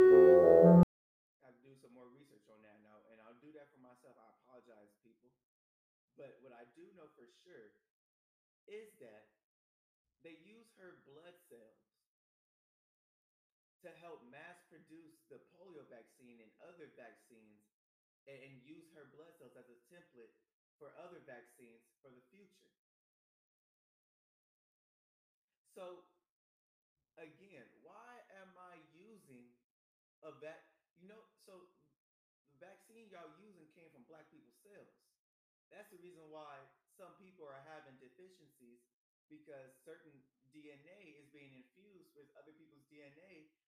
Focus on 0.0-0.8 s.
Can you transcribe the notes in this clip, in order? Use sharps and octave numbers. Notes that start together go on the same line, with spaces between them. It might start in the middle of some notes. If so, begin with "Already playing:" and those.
Already playing: F#4
F2
F2
E2
F3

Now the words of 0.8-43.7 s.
I do some more research on that now, and I'll do that for myself. I apologize, people. But what I do know for sure is that they use her blood cells to help mass produce the polio vaccine and other vaccines and, and use her blood cells as a template for other vaccines for the future. So again, why am I using a vac? You know, so the vaccine y'all using came from black people's cells. That's the reason why some people are having deficiencies because certain DNA is being infused with other people's DNA